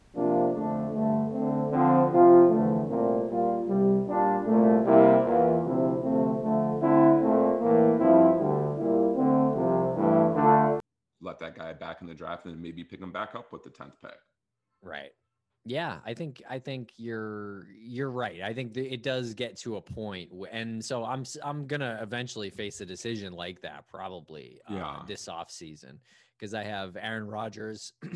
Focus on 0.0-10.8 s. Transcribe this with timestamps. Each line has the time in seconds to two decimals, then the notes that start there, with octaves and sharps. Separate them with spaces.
0.15 C3 F3 A#3 D4 F4
0.54 F2 D3 A3 D4
0.93 G2 D3 A3
1.32 D3 A3 C4
1.71 D3 F3 C4
2.11 C3 F3 C4 F4
2.50 E2 D3 F3 A3
2.89 C2 A#2 A3 C4
3.29 A#2 G3 A#3 F4
3.68 C2 C3 G3
4.07 A#2 G3 D4 F4
4.46 C2 A#2 A3
4.85 C3 G3 A#3 E4
5.25 E2 E3 A#3 F4
5.63 D2 C3 F3 C4 E4
6.03 D2 C3 F3 A3 C4
6.43 D3 F3 A3
6.81 D3 A3 C4 E4
7.20 A#2 A3 C4
7.60 A2 E3 A#3
7.99 G2 F3 C4 E4
8.37 D2 D3 G3
8.78 A#2 G3 A#3 E4
9.16 D3 A3 C4
9.56 C2 C3 F3
9.95 G2 E3 A3 E4
10.34 D3 A3 D4 F4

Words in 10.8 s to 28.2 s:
let that guy back in the draft and then maybe pick him back up with the tenth pick. Right. Yeah, I think I think you're you're right. I think it does get to a point, w- and so I'm I'm gonna eventually face a decision like that probably uh, Yeah. this off season because I have Aaron Rodgers.